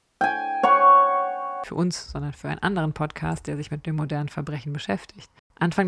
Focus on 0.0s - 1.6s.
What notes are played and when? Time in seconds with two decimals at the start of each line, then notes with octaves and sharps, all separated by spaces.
0.21 G5 G#5
0.63 C#5 F#5 C#6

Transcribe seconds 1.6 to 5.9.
für uns, sondern für einen anderen Podcast, der sich mit dem modernen Verbrechen beschäftigt. Anfang